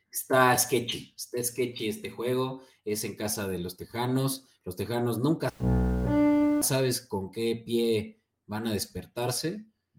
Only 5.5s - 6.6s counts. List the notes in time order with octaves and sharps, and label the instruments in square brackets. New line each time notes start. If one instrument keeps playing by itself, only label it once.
[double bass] B1
D4